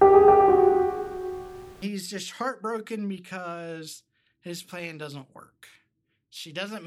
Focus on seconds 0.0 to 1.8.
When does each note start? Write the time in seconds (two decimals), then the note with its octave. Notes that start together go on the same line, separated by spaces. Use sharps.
0.01 G4
0.14 G#4
0.28 G4
0.48 F#4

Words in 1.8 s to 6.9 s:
he's just heartbroken because his plan doesn't work. She doesn't